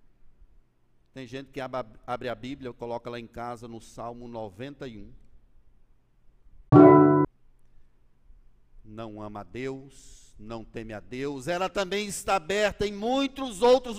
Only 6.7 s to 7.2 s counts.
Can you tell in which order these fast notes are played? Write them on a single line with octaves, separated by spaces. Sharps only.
D3 F#4 E4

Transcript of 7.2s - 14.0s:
não ama a Deus, não teme a Deus, ela também está aberta em muitos outros